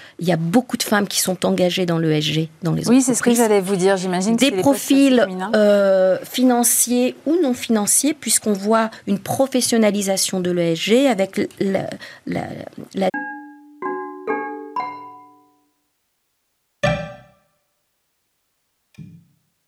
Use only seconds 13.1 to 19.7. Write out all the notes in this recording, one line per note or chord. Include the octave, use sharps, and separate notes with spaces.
D4
D4 F#4
D4 G4 A4
F#5 B5
D5 E5 G5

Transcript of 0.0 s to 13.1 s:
il y a beaucoup de femmes qui sont engagées dans l'ESG, dans les Oui, c'est ce que j'allais vous dire, j'imagine. Des profils euh, financiers ou non financiers, puisqu'on voit une professionnalisation de l'ESG avec la,